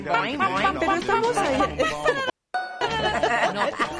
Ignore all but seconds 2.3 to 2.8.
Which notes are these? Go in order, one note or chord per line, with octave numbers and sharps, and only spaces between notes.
F#5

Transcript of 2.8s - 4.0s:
No.